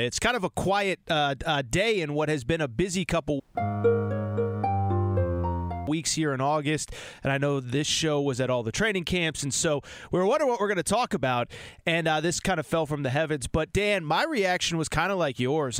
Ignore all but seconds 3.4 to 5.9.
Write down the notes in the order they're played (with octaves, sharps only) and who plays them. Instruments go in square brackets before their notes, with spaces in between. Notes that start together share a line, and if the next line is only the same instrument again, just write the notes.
[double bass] G#2 [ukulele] F5
[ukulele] A#4
C#5
A#4
[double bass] G2 [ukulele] G5
[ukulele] F4
[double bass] F2 [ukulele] C5
[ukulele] A#5
F5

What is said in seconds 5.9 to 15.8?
weeks here in August, and I know this show was at all the training camps, and so we were wondering what we're going to talk about, and uh, this kind of fell from the heavens. But Dan, my reaction was kind of like yours.